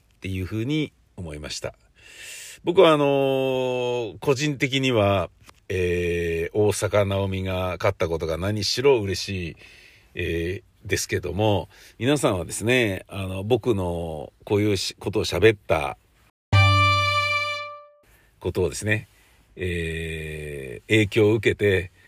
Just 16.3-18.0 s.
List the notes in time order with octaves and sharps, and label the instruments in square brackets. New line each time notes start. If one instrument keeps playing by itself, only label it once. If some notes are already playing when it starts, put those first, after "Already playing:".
[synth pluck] G2 [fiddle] D5 D6